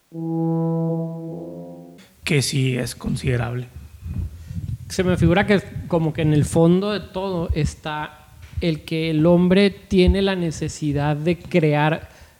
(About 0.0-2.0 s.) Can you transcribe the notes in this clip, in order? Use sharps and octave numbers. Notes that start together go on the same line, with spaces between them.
E3
E3
F2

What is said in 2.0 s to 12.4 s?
que sí es considerable. Se me figura que como que en el fondo de todo está el que el hombre tiene la necesidad de crear